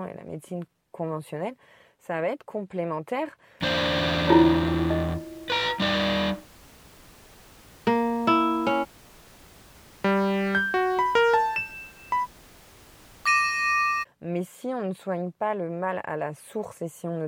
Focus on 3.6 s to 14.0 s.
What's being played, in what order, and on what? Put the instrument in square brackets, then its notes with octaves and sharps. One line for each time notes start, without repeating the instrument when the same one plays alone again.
[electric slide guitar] E2 D4 C5
[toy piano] E4 F4 C#5
D#5
[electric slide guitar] B4 A#5
G3 D#4 D5
[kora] A#3
E4
C#4
[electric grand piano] G3
G6
F#4
B5
A#4
A5
E7
B5
[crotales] D6 A#6 D#7 E7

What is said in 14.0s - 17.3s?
Mais si on ne soigne pas le mal à la source et si on ne